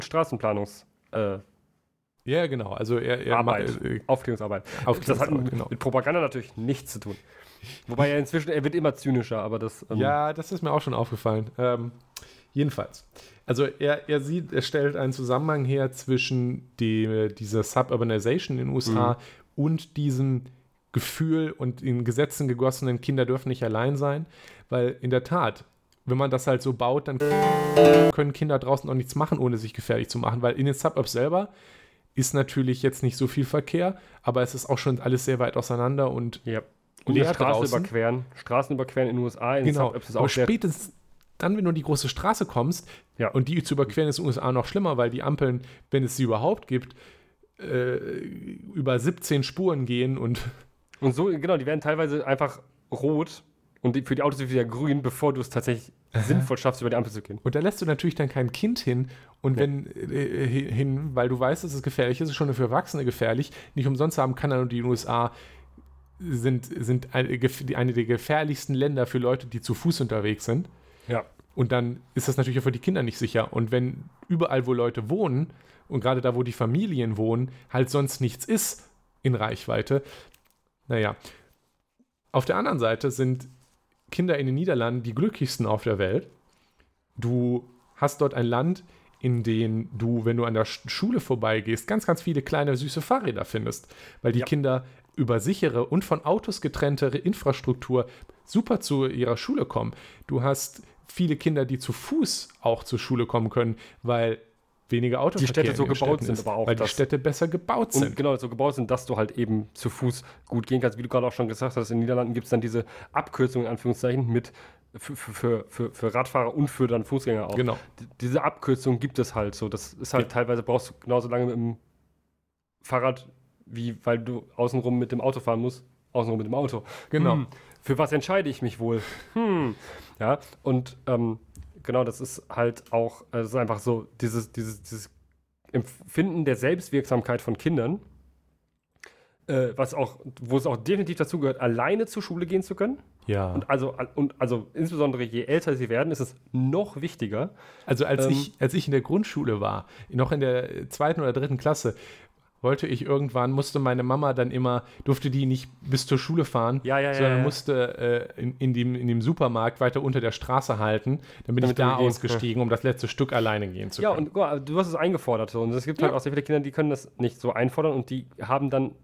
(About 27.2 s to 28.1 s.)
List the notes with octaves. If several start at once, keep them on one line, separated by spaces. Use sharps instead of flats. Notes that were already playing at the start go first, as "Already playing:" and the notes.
Already playing: D3 D4 A#4
G3
F3
E3 E4 A4 D5 F5
D3
E3